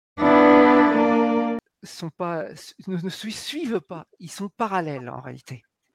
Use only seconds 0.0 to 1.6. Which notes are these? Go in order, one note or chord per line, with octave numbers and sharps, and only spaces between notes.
B3 D4 E4
A#3 D5